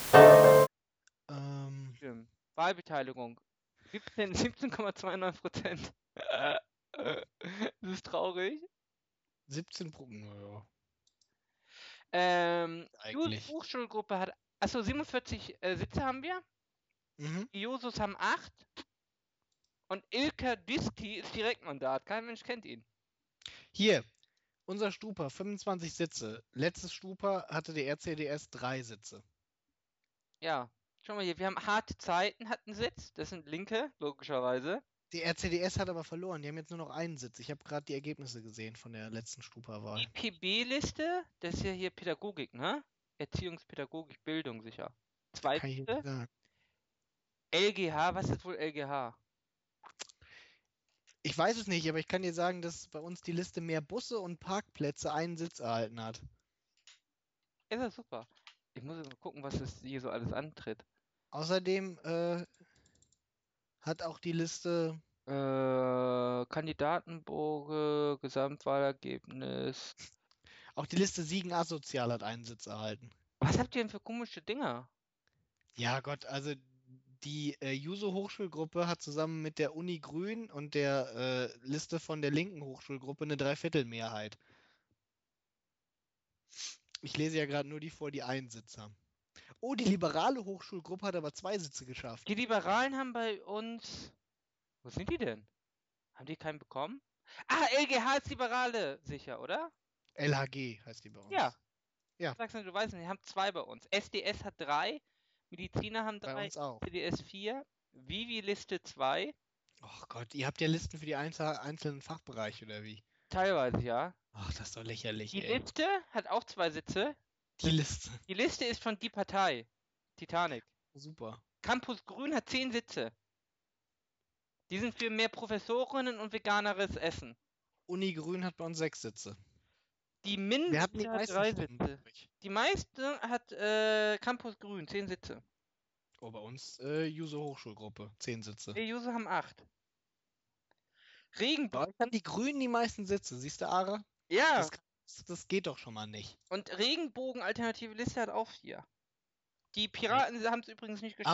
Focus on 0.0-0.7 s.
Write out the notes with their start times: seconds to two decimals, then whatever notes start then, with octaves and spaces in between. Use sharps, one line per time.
0.13 D3 A3 D#4 A4 C5
0.29 C5
0.44 C5